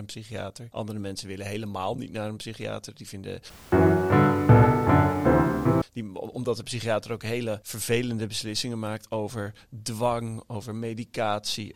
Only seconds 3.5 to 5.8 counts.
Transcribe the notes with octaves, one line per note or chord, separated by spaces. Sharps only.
F#2 E3 F#4
G2 D3
C2 B2 A4
F#2 D3
D2 C3 E3 C5
C3 E3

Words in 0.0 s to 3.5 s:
psychiater. Andere mensen willen helemaal niet naar een psychiater. Die vinden,